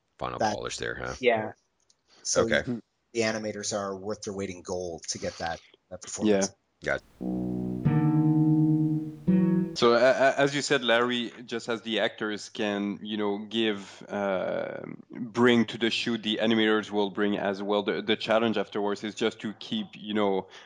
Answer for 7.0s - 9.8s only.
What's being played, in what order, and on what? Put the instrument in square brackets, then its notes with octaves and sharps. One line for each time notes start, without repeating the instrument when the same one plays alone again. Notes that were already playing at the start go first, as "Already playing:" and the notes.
[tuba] B1
[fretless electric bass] D3 A#3 [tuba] D#3
[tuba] E3 [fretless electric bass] F#3